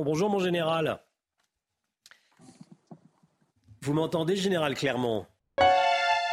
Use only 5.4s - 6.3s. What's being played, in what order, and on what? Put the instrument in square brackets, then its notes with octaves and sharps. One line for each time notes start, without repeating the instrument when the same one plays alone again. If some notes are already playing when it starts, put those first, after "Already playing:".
[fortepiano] C#5 F#5 [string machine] F5 A5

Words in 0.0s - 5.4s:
Bonjour mon général. Vous m'entendez, général Clermont?